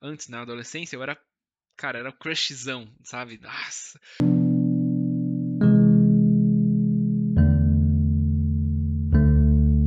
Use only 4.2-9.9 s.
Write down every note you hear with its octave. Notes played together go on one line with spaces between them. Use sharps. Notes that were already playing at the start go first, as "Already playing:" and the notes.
Already playing: C3 F3 B3 D4
C3 E3 G#3
E2 D3 A3
D2 D3 A3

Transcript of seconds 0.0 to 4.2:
Antes, na adolescência, eu era. Cara, era crushzão, sabe? Nossa,